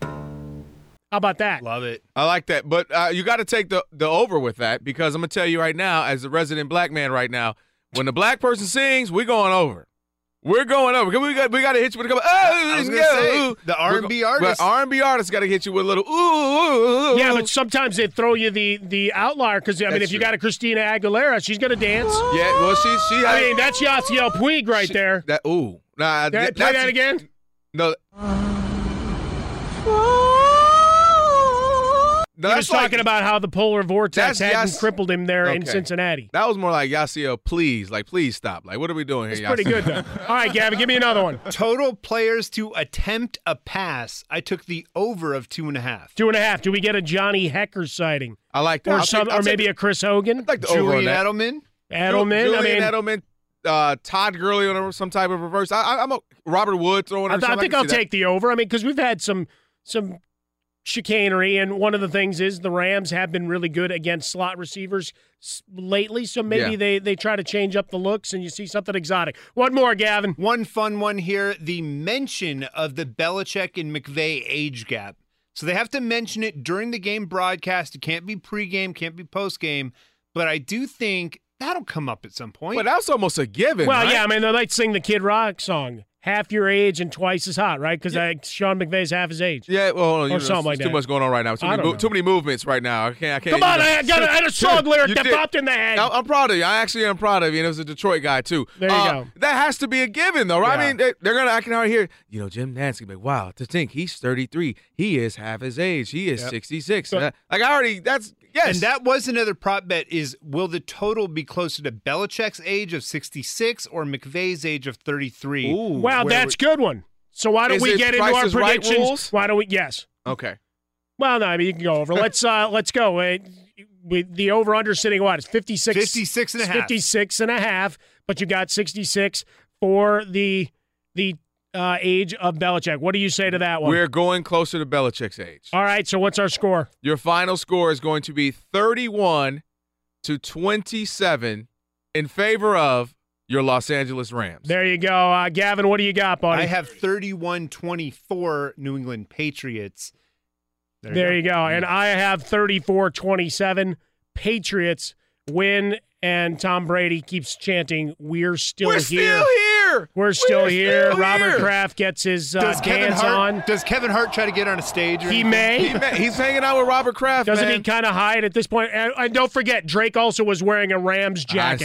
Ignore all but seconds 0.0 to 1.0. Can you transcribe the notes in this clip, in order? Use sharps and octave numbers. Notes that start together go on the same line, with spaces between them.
D2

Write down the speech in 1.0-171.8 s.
How about that? Love it. I like that, but uh, you got to take the the over with that because I'm gonna tell you right now, as a resident black man right now, when the black person sings, we're going over. We're going over. We got we got to hit you with a couple. I oh, was gonna say, the R&B artist- but R&B artists got to hit you with a little ooh. ooh, ooh, Yeah, but sometimes they throw you the the outlier because I mean, That's if you true. got a Christina Aguilera, she's gonna dance. yeah, well, she she. I had- mean, that's Yasiel Puig right she- there. That ooh. Nah, Can I th- play that again? No. No, he was that's like- talking about how the polar vortex hadn't Yas- crippled him there in Cincinnati. That was more like Yasiel, please, like please stop. Like, what are we doing here? It's pretty good though. All right, Gavin, give me another one. Total players to attempt a pass. I took the over of two and a half. Two and a half. Do we get a Johnny Hekker sighting, I like that. or I'll some, take- or maybe take- a Chris Hogan, like the over on Julian that. Edelman. Edelman? Julian I mean, Edelman, uh, Todd Gurley on some type of reverse. I, I, I'm a Robert Wood throwing. I, th- I think can I'll see that. take the over. I mean, because we've had some some chicanery, and one of the things is the Rams have been really good against slot receivers lately. So maybe Yeah. they they try to change up the looks, and you see something exotic. One more, Gavin. One fun one here the mention of the Belichick and McVay age gap. So they have to mention it during the game broadcast. It can't be pregame, can't be postgame. But I do think that'll come up at some point. But that's almost a given. Well, right? yeah, I mean, they might sing the Kid Rock song, "Half Your Age and Twice as Hot," right? Because Sean McVay's half his age. Yeah, well, you know, something like there's too that. much going on right now. Too many, don't mo- know. too many movements right now. I can't. I can't. Come on, know. I got a, I had a song lyric that did. popped in the head. I, I'm proud of you. I actually am proud of you. And it was a Detroit guy too. There you Uh, go. That has to be a given, though, right? Yeah. I mean, they, they're gonna. I can already hear. You know, Jim Nantz gonna like, "Wow, to think he's 33. He is half his age. He is Yep. 66." Uh, like I already. That's yes. And that was another prop bet is will the total be closer to Belichick's age of 66 or McVay's age of 33? Ooh. wow, that's we- good one. So why don't Is we get into our is Right predictions? Why don't we? Yes. okay. Well, no, I mean you can go over. Let's uh let's go. Uh, with the over under sitting what? It's 56 56 and a half. 56 and a half, but you got 66 for the the uh, age of Belichick. What do you say to that one? We're going closer to Belichick's age. All right, so what's our score? Your final score is going to be 31 to 27 in favor of your Los Angeles Rams. There you go. Uh, Gavin, what do you got, buddy? I have 31 24 New England Patriots. There you go. And I have 34 27. Patriots win, and Tom Brady keeps chanting, We're still here. We're here. still here. We're still We're here. still Robert here. Kraft gets his uh, dance Hart on. Does Kevin Hart try to get on a stage? Or He may. He ma- he's hanging out with Robert Kraft. Doesn't man. he kind of hide at this point? And, and don't forget, Drake also was wearing a Rams jacket.